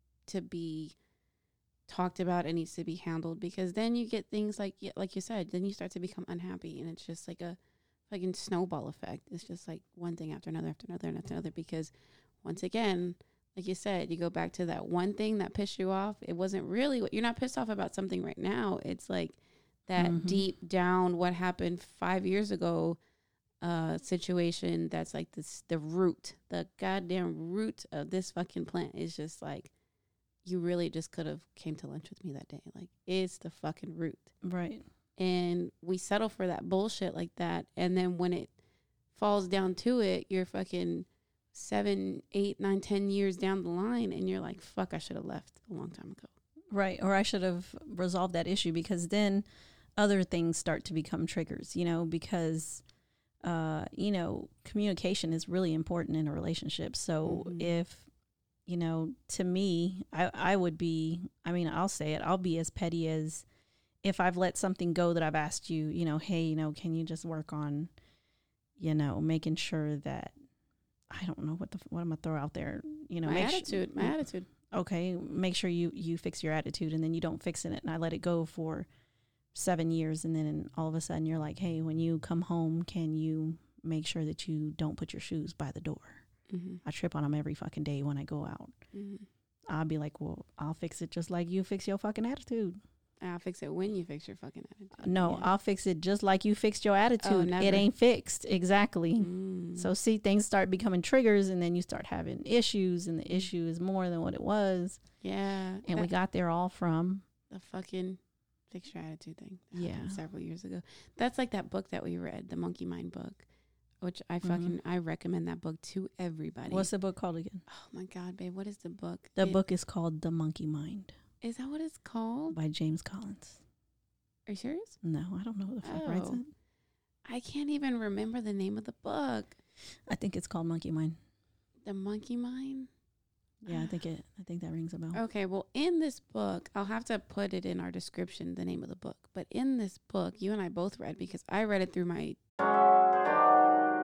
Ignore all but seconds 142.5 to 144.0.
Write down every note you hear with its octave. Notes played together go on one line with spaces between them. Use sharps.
F#3 G#3 C#4
E5
G#4 C5
D#3 F#3 D4 G4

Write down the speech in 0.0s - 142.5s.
to be talked about it needs to be handled because then you get things like like you said then you start to become unhappy and it's just like a fucking snowball effect it's just like one thing after another after another and after another because once again like you said you go back to that one thing that pissed you off it wasn't really what you're not pissed off about something right now it's like that Mhm. deep down what happened five years ago uh situation that's like this the root the goddamn root of this fucking plant is just like you really just could have came to lunch with me that day. Like it's the fucking root. Right. And we settle for that bullshit like that. And then when it falls down to it, you're fucking seven, eight, nine, ten years down the line and you're like, fuck, I should have left a long time ago. Right. Or I should have resolved that issue because then other things start to become triggers, you know, because, uh, you know, communication is really important in a relationship. So Mhm. if, you know, to me, I, I would be, I mean, I'll say it, I'll be as petty as if I've let something go that I've asked you, you know, hey, you know, can you just work on, you know, making sure that, I don't know what the, what I'm gonna throw out there, you know, my attitude, my attitude. okay, make sure you you fix your attitude, and then you don't fix it, and I let it go for seven years, and then all of a sudden you're like, hey, when you come home, can you make sure that you don't put your shoes by the door? Mm-hmm. I trip on them every fucking day when I go out. Mm-hmm. I'll be like, well, I'll fix it just like you fix your fucking attitude. I'll fix it when you fix your fucking attitude. No, Yeah. I'll fix it just like you fixed your attitude. never. it ain't fixed. Exactly. Mm. So see things start becoming triggers and then you start having issues and the issue is more than what it was. yeah, And we got there all from the fucking fix your attitude thing. Yeah. several years ago. That's like that book that we read, the Monkey Mind book, which I Mhm. fucking I recommend that book to everybody. what's the book called again? oh my god, babe, what is the book? The It- book is called The Monkey Mind is that what it's called? by James Collins. Are you serious? No, I don't know who the fuck writes Oh. it. I can't even remember the name of the book. I think it's called Monkey Mind. The Monkey Mind. Yeah, I think it. I think that rings a bell. Okay, well, in this book, I'll have to put it in our description, the name of the book. But in this book, you and I both read because I read it through my